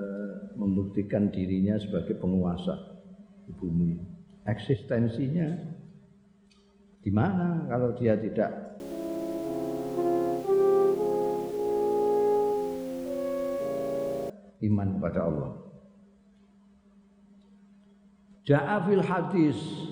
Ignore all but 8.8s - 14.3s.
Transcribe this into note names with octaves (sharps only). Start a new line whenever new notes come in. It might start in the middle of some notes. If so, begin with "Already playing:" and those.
Already playing: F3 G#3 C#4
E4
C#3 F3 C4
F4
C#3 F3 G#3 C4 G4
G#4
A#2 F3 A#3 C#4 G#4
F3 C4
C#5
C#3 E3 G3 A#3 C#4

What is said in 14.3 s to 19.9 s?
iman kepada Allah Ja'a fil hadis